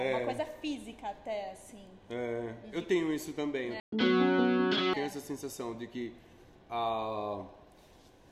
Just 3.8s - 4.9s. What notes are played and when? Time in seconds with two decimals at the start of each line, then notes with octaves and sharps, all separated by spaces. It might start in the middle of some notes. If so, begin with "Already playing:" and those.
3.92 A3
4.00 F#3 B3
4.20 C#4
4.38 B3
4.58 C#4
4.71 G#3
4.78 F#3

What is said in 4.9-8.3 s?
tenho essa sensação de que a,